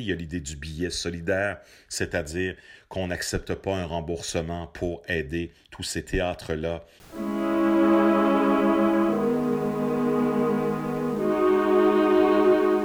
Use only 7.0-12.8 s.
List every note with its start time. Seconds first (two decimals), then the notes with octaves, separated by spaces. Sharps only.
7.15 G#3 C#4 E4
9.18 D#3 G#3 B3
11.19 G#3 D#4 F#4